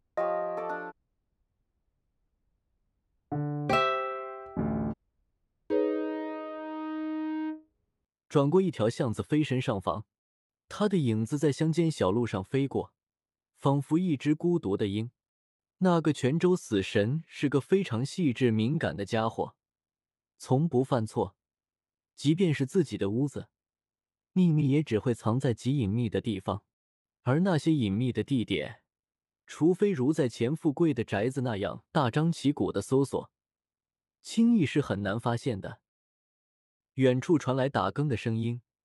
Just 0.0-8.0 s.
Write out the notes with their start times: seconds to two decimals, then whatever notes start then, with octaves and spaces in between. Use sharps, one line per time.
0.17 F3 G4 C#5 D#5
0.57 A4 D5 A5
0.69 D4
3.32 D3
3.69 G4 C5 E5
4.57 A1 D2
5.70 D#4 G#4 B4 C#5